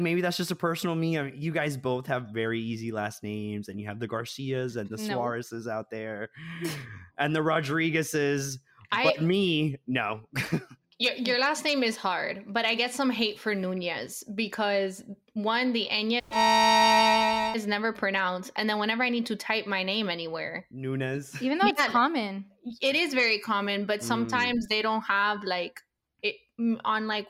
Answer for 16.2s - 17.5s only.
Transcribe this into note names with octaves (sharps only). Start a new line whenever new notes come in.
A3 A#5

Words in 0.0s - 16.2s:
maybe that's just a personal me. I mean, you guys both have very easy last names, and you have the Garcias and the no. Suarezes out there, and the Rodriguezes. I, but me, no. your, your last name is hard, but I get some hate for Nunez because one, the ñ